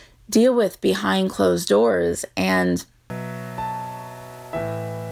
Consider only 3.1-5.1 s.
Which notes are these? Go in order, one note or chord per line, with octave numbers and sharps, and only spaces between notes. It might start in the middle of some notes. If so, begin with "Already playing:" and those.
Already playing: B2 F#3 E5
A5
A2 E3 E5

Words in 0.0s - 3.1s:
deal with behind closed doors. And